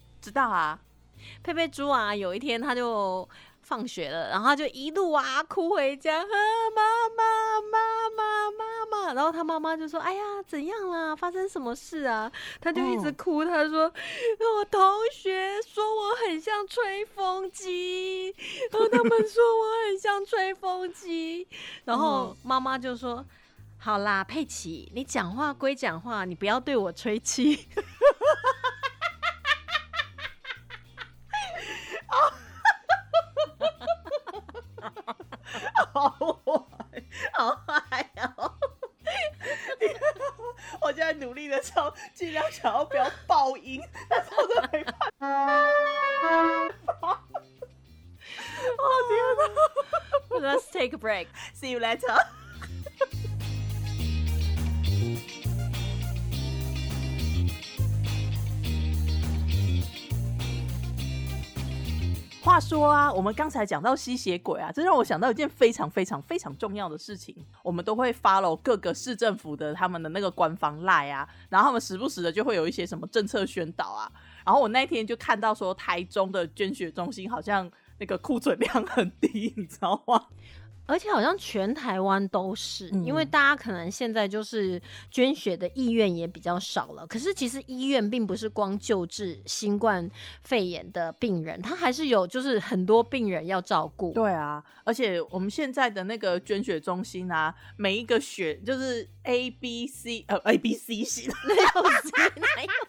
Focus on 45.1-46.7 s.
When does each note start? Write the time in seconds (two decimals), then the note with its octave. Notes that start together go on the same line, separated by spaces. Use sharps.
45.22 C#4
45.47 D5
45.67 D5
45.86 C#6
46.02 C#5
46.23 E4
46.44 C#5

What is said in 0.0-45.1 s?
知道啊。佩佩猪啊，有一天他就放学了，然后他就一路啊哭回家，啊妈妈妈妈妈妈，然后他妈妈就说：“哎呀，怎样啦？发生什么事啊？”他就一直哭，他说：“我同学说我很像吹风机，然后他们 说我很像吹风机，然后妈妈就说。”好啦，佩奇，你讲话归讲话，你不要对我吹气。好坏，好坏哦！我现在努力的想尽量想要不要爆音，但是我真的没办